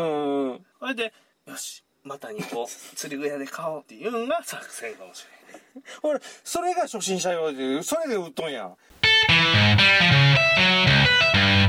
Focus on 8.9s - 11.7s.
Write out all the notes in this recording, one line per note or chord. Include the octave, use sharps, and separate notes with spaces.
A4
E3
G#2
G3
F3
C#3
E5
F#3
C#2
B4
E5
G2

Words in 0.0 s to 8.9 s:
うん。うん。それで、よし、また2個、釣り具屋で買おうっていうんが作戦かもしれん。ほら、それが初心者用で、それで売っとんやん。